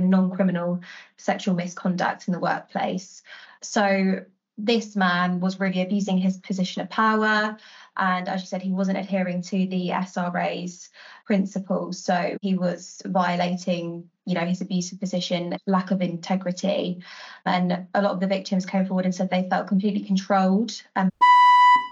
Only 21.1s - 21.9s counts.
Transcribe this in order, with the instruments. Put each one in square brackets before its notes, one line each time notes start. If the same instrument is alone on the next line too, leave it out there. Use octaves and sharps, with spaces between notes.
[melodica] B5